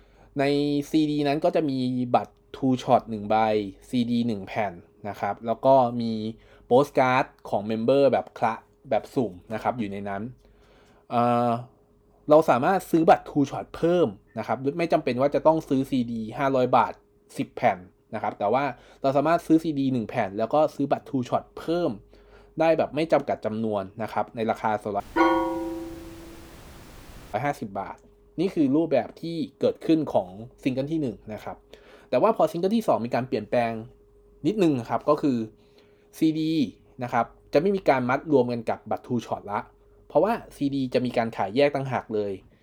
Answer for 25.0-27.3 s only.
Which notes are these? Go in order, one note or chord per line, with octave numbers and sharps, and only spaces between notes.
E4 F4 C5 F#5 G5 C#6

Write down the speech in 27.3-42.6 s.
250 บาท นี่คือรูปแบบที่เกิดขึ้นของ ซิงเกิลที่ 1 นะครับ แต่ว่าพอซิงเกิลที่ 2 มีการเปลี่ยนแปลง นิดนึงครับก็คือ CD นะครับจะไม่มีการมัดรวมกันกับบัตร Two Shot ละ เพราะว่า CD จะมีการขายแยกตั้งหากเลย